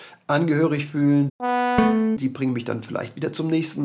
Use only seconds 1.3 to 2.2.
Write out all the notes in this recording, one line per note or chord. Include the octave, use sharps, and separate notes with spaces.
B3
A3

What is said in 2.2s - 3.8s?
Die bringen mich dann vielleicht wieder zum nächsten.